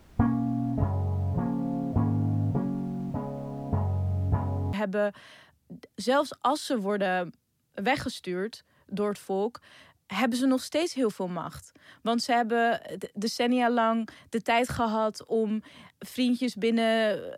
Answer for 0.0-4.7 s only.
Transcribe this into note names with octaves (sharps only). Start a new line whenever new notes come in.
B2 A#3 C#4
F#2 C#3 G#3
C#3 F3 A#3 C#4
G#2 D#3 A#3 C#4
C#3 F#3 A#3 C#4
C#3 G#3 B3
F#2 C#3 G#3
F#2 C#3 G#3 B3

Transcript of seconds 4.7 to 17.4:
hebben, zelfs als ze worden weggestuurd door het volk, hebben ze nog steeds heel veel macht. Want ze hebben decennia lang de tijd gehad om vriendjes binnen